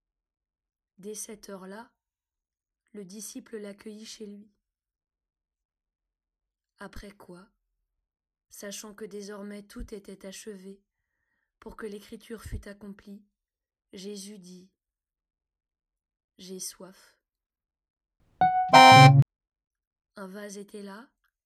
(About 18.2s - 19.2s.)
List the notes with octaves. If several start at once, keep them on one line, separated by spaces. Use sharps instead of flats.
F#5
C4 E5 F#5 G5 A#5 C6
A#2 C#3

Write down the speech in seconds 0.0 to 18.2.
Dès cette heure-là, le disciple l'accueillit chez lui. Après quoi, sachant que désormais tout était achevé, pour que l'écriture fût accomplie, Jésus dit J'ai soif.